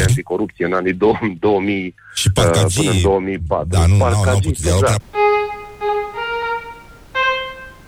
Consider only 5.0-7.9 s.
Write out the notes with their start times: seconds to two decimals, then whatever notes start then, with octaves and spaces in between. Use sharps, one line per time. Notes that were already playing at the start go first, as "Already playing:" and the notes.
5.15 G#4
5.81 G#4
6.15 A#4
7.15 C5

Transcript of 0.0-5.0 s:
anticorupție în anii 2000, 2000 Și uh, până parcagii, în 2004. da, nu, nu, nu, Parcagii, putut, erau prea exact.